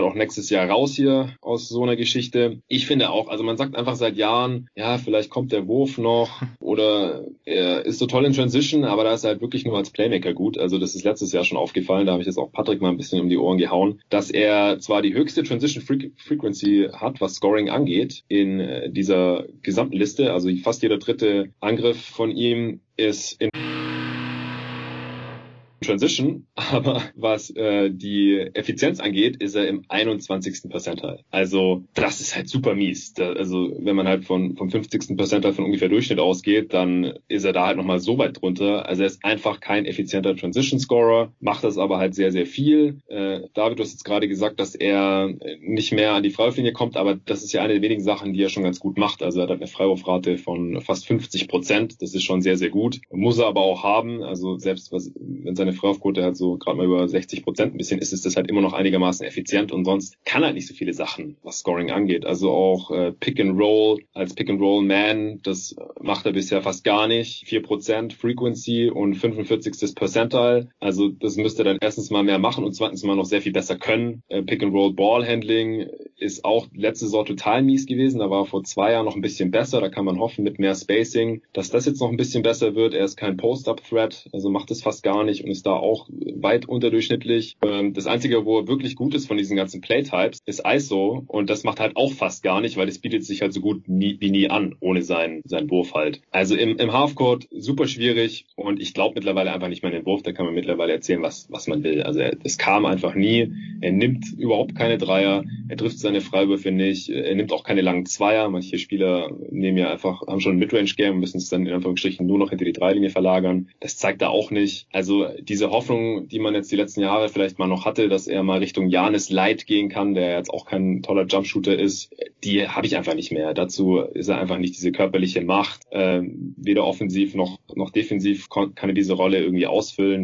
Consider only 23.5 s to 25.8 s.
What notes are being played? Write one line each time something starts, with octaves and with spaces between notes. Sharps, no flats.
B2 D#3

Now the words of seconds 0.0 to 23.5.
auch nächstes Jahr raus hier aus so einer Geschichte. Ich finde auch, also man sagt einfach seit Jahren, ja, vielleicht kommt der Wurf noch oder er ist so toll in Transition, aber da ist er halt wirklich nur als Playmaker gut. Also das ist letztes Jahr schon aufgefallen, da habe ich jetzt auch Patrick mal ein bisschen um die Ohren gehauen, dass er zwar die höchste Transition Frequency hat, was Scoring angeht, in äh, dieser gesamten Liste, also fast jeder dritte Angriff von ihm ist in